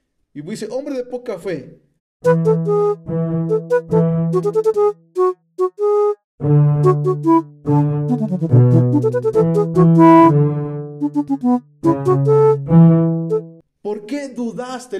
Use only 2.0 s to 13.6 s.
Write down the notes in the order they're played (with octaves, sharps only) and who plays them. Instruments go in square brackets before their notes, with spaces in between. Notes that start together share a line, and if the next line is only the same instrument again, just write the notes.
[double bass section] E3 [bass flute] B4
[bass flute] A4
G#4
[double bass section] E3
[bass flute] A4
B4
[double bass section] E3 [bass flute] A4
[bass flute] F#4
G#4
A4
A4
G#4
F#4
F#4
G#4
[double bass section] D3
[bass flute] F#4
F#4
E4
[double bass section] D3 [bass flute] D4
[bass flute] B3
A3
F#3
E3
[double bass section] B2 [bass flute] D3
[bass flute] E3
D4
A4
B4
A4
[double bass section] E3 [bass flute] A4
[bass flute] G#4
[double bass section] E3 [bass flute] F#4
[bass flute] E4
[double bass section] D3
[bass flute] D4
D4
C#4
B3
[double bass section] C#3 [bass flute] E4
[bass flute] F#4
A4
[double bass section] E3
[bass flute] A4